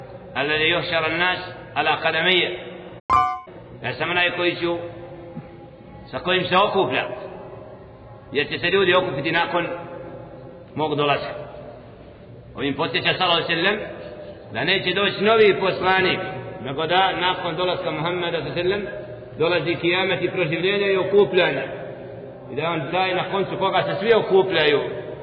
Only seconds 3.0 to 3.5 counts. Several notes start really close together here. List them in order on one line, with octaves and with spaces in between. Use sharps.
C6 D6 F#5